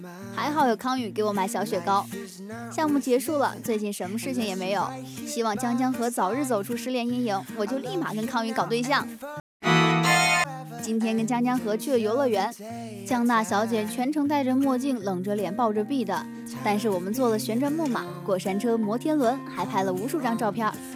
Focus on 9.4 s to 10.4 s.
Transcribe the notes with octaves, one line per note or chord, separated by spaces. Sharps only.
E3 A#3 E4 F#4 A4 D#6
D#5 F5 F#5 A5 C6 F6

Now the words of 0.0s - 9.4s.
还好有康宇给我买小雪糕。项目结束了，最近什么事情也没有。希望江江河早日走出失恋阴影，我就立马跟康宇搞对象。